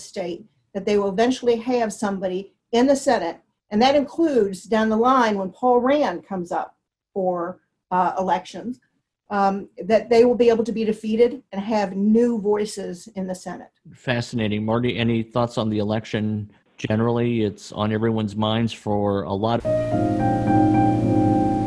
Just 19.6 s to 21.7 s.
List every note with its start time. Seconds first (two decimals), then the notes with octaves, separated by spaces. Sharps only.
19.65 A#1 D#5
19.91 G#2 F3 C4 F5
20.20 A#1 G5
20.46 G#2 F3 C4 G5
20.73 A#1 G5
21.01 G#2 F3 C4
21.28 A#1